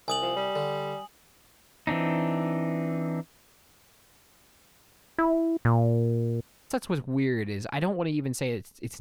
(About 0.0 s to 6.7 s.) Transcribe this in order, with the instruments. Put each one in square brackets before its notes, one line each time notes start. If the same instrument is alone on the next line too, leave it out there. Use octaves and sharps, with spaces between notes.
[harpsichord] C2 [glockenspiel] G#5 D#6 F#7
[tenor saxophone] F3
G3
[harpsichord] D3
[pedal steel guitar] E3 C4 D4 D#4
[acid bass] E4
A#2